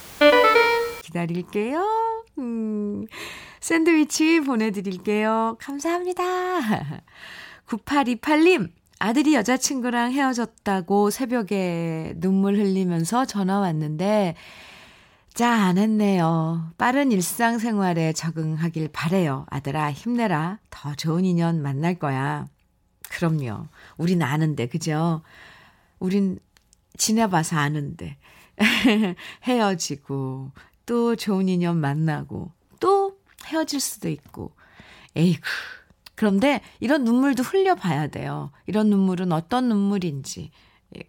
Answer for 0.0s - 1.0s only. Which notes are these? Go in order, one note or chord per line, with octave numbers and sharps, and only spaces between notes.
D4
B4
A4
A#4